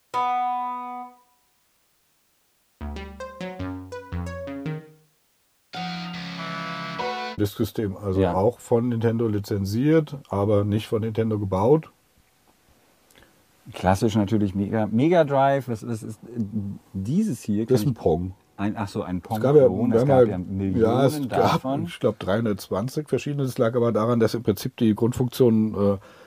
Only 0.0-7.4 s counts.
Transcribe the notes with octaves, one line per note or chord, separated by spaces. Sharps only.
B3
D2
G3
C5
F#3
F#2
B4
F2
C#5
C#3
D#3
F3 D#4 F5 F#5
C#2
E3
A3 F#4 B4